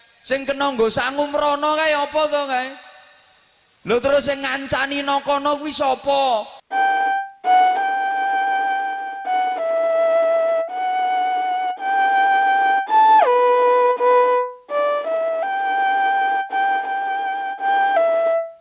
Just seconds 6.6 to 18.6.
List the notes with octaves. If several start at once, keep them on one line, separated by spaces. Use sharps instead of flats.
G5
F#5
G5
F#5
E5
F#5
G5
A5
B4
B4
D5
E5
G5
G5
G5
G5
E5